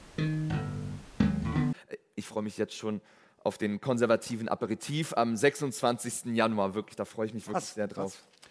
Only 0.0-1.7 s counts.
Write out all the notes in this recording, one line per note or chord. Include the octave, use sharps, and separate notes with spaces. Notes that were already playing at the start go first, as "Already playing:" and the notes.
D#3
G1 A2
D#2 F#3 G#3 A#3
D#2 A2
D3 F3 B3